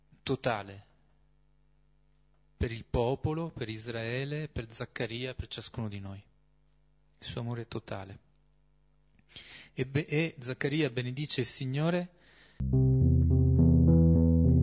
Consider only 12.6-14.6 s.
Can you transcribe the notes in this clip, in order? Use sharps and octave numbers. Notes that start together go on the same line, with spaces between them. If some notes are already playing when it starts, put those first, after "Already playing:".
Already playing: C2
C3
E2
C3
E2
E3
E2
C3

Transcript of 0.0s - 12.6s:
totale per il popolo, per Israele, per Zaccaria, per ciascuno di noi. Il suo amore totale. E, be- e Zaccaria benedice il Signore